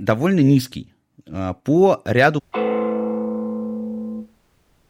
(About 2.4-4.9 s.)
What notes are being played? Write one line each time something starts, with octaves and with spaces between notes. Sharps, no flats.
A2 A4 B4 C5 F#5 C6